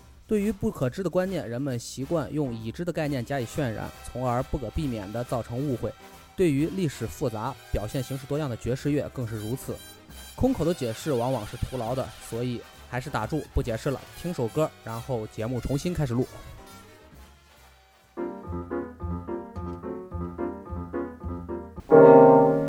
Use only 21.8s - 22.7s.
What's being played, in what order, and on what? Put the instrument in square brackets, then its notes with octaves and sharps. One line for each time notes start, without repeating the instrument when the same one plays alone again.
[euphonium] C3 [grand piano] D#3 A#3 C#4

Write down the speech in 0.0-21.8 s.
对于不可知的观念，人们习惯用已知的概念加以渲染，从而不可避免地造成误会。对于历史复杂、表现形式多样的爵士乐更是如此。空口的解释往往是徒劳的，所以。还是打住，不解释了，听首歌，然后节目重新开始录。